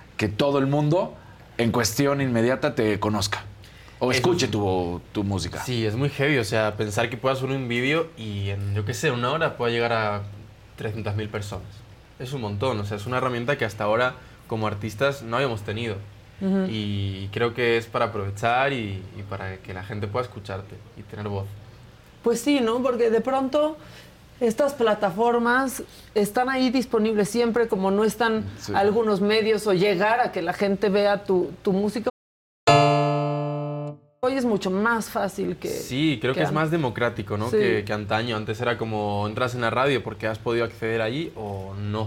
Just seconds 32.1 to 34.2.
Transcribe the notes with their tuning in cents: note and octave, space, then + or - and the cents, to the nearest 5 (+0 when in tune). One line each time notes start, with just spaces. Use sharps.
D3 +0 A4 -45 F5 -10